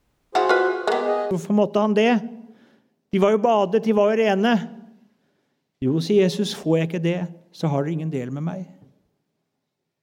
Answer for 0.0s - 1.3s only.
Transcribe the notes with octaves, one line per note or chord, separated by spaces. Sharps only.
F3 E4 F#4 G#4 C5 F#5
F4 B4
G#3 B3 G4 A#4
G#4 D#5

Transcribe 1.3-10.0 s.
Hvorfor måtte han det? De var jo badet, de var jo rene. Jo, sier Jesus, får jeg ikke det, så har dere ingen del med meg.